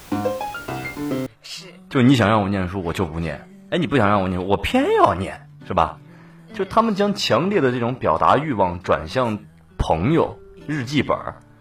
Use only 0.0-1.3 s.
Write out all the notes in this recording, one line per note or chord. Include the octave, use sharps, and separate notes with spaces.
G#2
C5
G#5
F6
C2
C7
D3
C3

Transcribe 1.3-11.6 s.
是，就你想让我念书，我就不念；哎，你不想让我念，我偏要念，是吧？就他们将强烈的这种表达欲望转向朋友、日记本儿，